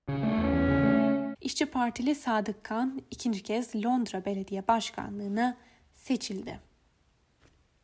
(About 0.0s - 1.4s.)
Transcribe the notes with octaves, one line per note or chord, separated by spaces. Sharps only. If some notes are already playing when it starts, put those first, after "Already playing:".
C#3
A3
E2 C#4
E2
C#3
A3